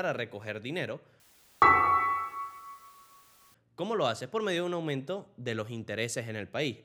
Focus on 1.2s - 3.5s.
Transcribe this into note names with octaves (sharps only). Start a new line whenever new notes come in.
C#6 E6 B6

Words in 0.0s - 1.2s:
a recoger dinero,